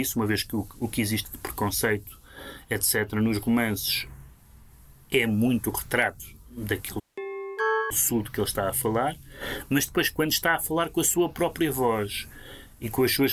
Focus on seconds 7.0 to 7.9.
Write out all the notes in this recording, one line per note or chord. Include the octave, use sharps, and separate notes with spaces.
G4
A4 C#6 G6 G#6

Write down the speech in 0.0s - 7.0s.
isso, uma vez que o, o que existe de preconceito, etc., nos romances é muito retrato daquele